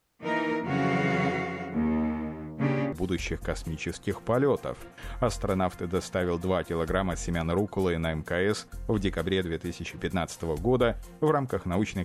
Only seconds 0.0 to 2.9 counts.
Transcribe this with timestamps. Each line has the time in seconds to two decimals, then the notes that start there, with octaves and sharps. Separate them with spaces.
0.21 E3 A#3 D#4 A#4
0.63 F2 C#3 E3 F#3 F#4 F5
1.73 D#2
2.57 A#2 C#3 C#4 D4 G4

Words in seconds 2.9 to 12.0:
будущих космических полетов. Астронавт доставил 2 килограмма семян руколы на МКС в декабре 2015 года в рамках научной